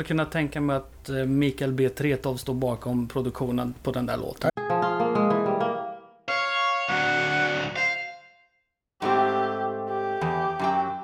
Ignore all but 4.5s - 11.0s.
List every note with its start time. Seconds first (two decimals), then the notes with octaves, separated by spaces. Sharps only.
4.57 G#4
4.70 F3
4.82 F4
5.00 A#3
5.15 G#3
5.30 E3
5.46 G3
5.60 A#3
6.28 C#5 F5
6.88 D2 F#3 F#5
7.76 C5 F5
9.02 G#2 A3 C4 G4
9.89 G4
10.21 E2
10.59 F#2 F#3 G5